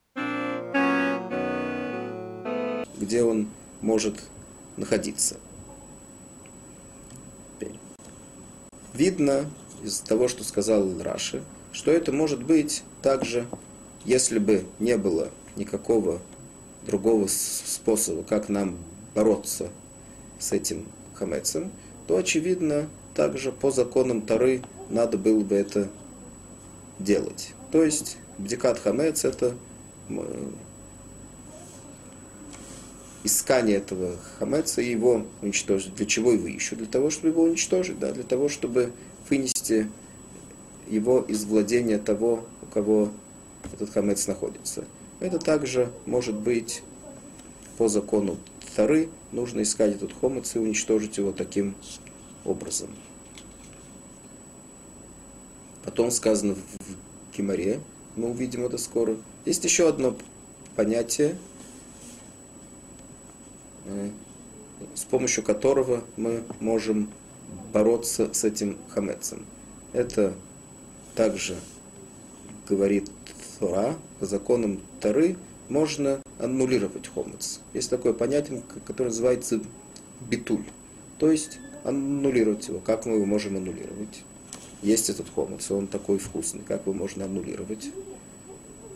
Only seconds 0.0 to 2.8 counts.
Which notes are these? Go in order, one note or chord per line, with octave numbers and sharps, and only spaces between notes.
A#2 F3 C4 D4
A#2 F#3 B3 C#4
F#2 D#3 F#3 B3 C#4
A2 F#3
G#2 F3 A3 B3